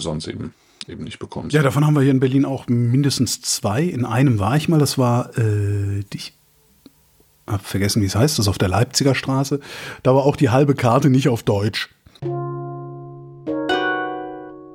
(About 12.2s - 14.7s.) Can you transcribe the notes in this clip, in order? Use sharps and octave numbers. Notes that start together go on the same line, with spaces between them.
C#3 F4
D#4 A#4 C#5
F#4 G4 B4 F#5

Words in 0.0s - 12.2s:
sonst eben, eben nicht bekommst. Ja, davon haben wir hier in Berlin auch mindestens zwei. In einem war ich mal, das war, äh, ich hab vergessen, wie es heißt, das ist auf der Leipziger Straße. Da war auch die halbe Karte nicht auf Deutsch.